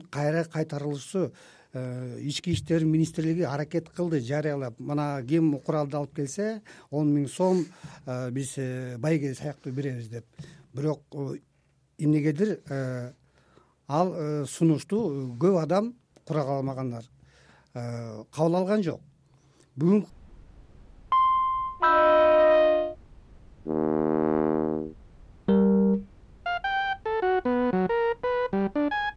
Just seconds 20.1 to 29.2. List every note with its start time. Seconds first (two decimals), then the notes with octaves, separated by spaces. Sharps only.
21.12 C6
21.82 D4 F4 D#5 B5 E6 G6
23.66 D#2
25.48 G3 A#4
26.46 F5
26.64 G5
27.06 A4
27.22 F#4
27.45 B3
27.73 F#3
27.89 A#4
28.24 B4
28.53 G3
28.75 D4
28.91 G#5